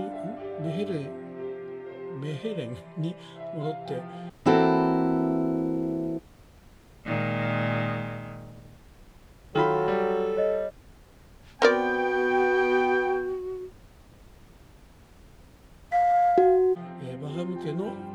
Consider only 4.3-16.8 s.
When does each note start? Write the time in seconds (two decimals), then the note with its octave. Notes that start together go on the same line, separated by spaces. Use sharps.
4.45 E3 A#3 C4 E4 F#4 A4
7.05 A#2 D#3 G#3
9.55 D#3 F#3 F4 A4 G5 B5
9.88 G3
10.37 C#5 D#5
11.62 B3 C4 F#4 A#4 D5 G5
15.92 F5 B6
16.38 F#4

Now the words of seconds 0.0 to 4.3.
メヘレンメヘレンに戻って、